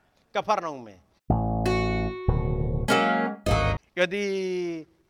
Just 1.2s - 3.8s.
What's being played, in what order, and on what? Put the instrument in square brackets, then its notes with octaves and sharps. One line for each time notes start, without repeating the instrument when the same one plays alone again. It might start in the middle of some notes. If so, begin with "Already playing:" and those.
[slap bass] A1 A2
[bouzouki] F#4
[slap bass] D1 B2 D#3
[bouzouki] F#3 A#3 C#4 [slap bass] G#3
[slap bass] G#1 D2 G2 [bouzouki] F#3 A#3 D#4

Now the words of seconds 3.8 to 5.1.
यदि